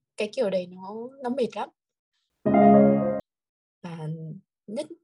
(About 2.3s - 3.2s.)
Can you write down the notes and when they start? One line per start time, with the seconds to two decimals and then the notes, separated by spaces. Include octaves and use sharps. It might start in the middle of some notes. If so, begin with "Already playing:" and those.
2.45 C#2 C#3 G#3 D#5
2.54 F5
2.62 D#5
2.74 C#5
3.01 C5